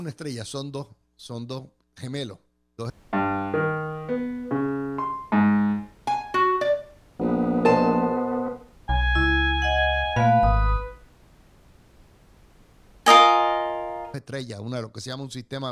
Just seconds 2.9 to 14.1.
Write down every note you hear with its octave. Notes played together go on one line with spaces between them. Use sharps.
G2
D#3
B3
C#3
C6
G#2
G#5
F#4
D5
A#1 B3
B2 A#4 C5 A5
B1 G#5
C#2 E4
D#5 F#5
A#2 A3 B4 F5
G#1 D#6
F4 A#4 D#5 G#5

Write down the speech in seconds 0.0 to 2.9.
una estrella, son dos, son dos gemelos dos